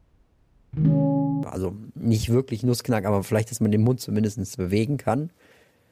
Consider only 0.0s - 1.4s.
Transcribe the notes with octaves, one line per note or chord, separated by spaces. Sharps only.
C3 D#3 G#3 C#4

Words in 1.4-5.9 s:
Also nicht wirklich Nussknack, aber vielleicht, dass man den Mund zumindest bewegen kann.